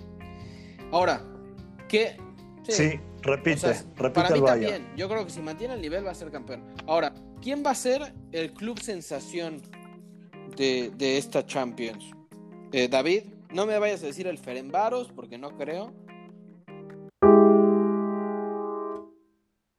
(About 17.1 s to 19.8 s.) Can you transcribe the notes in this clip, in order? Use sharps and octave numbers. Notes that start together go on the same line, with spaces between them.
G#3 E4 G4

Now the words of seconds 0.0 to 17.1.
Ahora, ¿qué? Sí, repite, repite para mí también. Yo creo que si mantiene el nivel va a ser campeón. Ahora, ¿quién va a ser el club sensación de, esta Champions? Eh, David, no me vayas a decir el Ferenbaros, porque no creo.